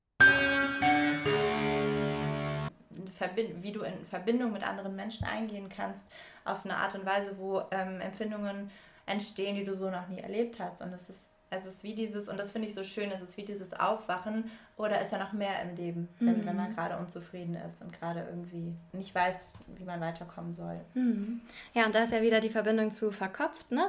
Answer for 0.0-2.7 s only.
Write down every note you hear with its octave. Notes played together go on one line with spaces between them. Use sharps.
C#4 G6
D3 F#5
D2 G#4